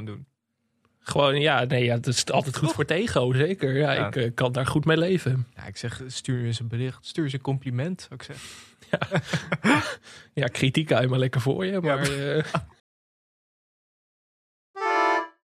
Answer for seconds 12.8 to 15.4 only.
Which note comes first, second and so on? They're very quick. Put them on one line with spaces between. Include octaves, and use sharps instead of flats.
G4 A4 F4 D5 E4